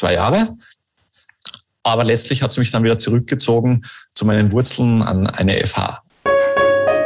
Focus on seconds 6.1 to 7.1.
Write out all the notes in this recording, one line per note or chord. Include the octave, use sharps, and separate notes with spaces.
C#5
C#5
D#5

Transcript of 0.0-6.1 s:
zwei Jahre. Aber letztlich hat es mich dann wieder zurückgezogen zu meinen Wurzeln an eine FH.